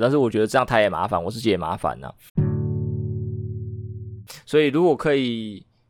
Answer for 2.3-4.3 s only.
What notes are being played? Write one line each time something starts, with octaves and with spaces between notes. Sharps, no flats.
F#2 A2 D3 F#3